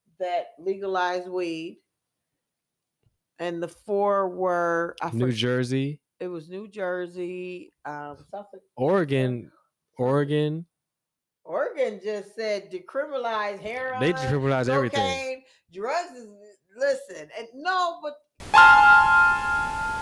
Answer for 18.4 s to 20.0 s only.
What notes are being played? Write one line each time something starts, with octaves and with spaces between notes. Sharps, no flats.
G#5 A5 C6 F6